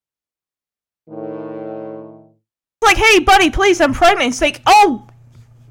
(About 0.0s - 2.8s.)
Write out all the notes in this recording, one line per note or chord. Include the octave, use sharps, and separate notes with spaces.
A2 D#3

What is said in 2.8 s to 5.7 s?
like hey buddy please i'm pregnant he's like oh